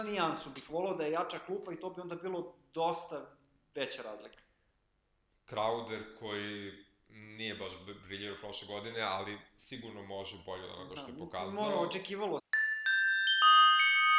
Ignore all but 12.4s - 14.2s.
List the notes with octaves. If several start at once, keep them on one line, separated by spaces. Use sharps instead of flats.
A6
G6
G7
D#6
C#7